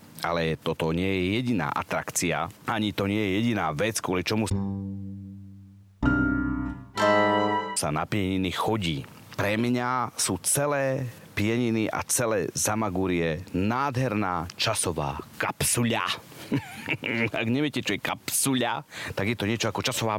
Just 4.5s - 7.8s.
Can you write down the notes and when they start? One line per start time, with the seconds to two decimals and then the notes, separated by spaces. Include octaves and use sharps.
4.51 G2
6.03 B1 G2 C3 F6
6.97 G#2 G3 A4 C5 D#5 B5